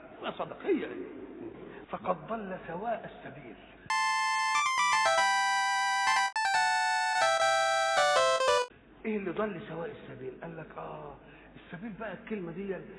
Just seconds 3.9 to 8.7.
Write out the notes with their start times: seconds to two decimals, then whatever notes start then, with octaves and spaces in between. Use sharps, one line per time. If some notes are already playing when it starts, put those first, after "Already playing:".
Already playing: A5 C6
4.55 D6
4.66 C6
4.78 B5 D6
4.93 A5 C6
5.05 E5 G5
5.18 G5 B5
6.07 A5 C6
6.16 G5 B5
6.36 A5
6.45 G5
6.54 F#5 A5
7.16 F#5
7.21 E5 G5
7.40 E5 G5
7.97 D5 F#5
8.16 C5 E5
8.41 C5
8.48 B4 D5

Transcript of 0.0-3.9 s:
ما صدق هي فقد ضل سواء السبيل.